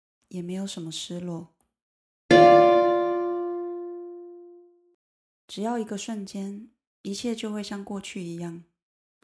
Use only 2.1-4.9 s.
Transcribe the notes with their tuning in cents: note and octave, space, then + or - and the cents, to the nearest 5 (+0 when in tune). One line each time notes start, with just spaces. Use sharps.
F4 +0 D5 +0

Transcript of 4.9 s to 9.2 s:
只要一个瞬间，一切就会像过去一样。